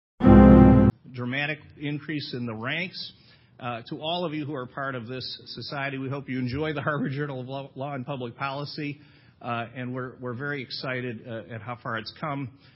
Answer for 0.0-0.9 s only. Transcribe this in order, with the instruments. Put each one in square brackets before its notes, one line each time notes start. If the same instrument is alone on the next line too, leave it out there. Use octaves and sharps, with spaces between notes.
[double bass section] C2 G#2 B2 F3 C4